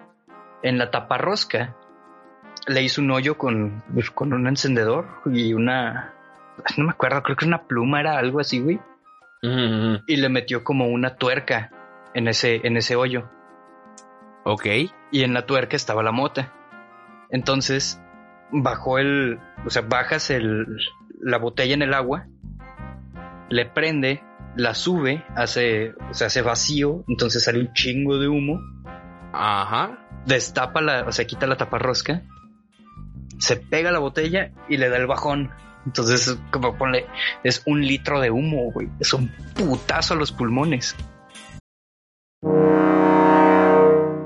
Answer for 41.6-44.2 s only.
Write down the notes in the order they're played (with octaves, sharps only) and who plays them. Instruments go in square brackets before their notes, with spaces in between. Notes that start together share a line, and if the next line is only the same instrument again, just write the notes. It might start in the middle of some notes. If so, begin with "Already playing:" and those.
[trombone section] F#2 D#3